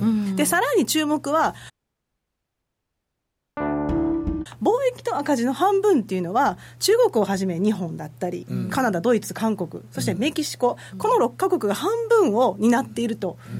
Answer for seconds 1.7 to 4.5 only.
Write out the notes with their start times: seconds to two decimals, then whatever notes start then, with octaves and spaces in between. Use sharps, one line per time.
3.57 D2 D4
3.89 E4
4.27 D#4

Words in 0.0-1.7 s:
うん、で、さらに注目は、